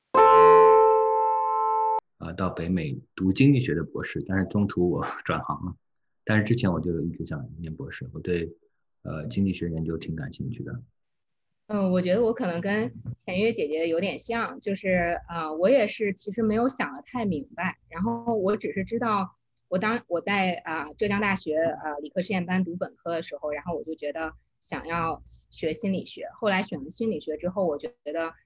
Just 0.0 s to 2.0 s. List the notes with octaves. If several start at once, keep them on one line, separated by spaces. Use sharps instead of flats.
A4 C5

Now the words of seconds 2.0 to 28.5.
啊，到北美读经济学的博士，但是中途我 转行了。但是之前我就一直想念博士，我对呃经济学研究挺感兴趣的。嗯，我觉得我可能跟田月姐姐有点像，就是啊，我也是其实没有想的太明白，然后我只是知道，我当我在啊浙江大学啊理科实验班读本科的时候，然后我就觉得想要学心理学，后来选了心理学之后，我觉得。